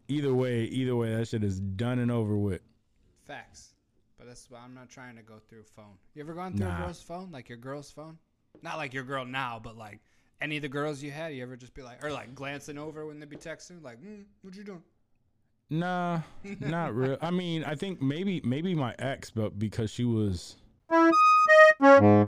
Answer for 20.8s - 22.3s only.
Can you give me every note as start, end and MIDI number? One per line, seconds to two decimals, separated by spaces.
20.91 21.10 64
21.12 21.45 87
21.48 21.70 75
21.82 21.98 61
21.99 22.22 44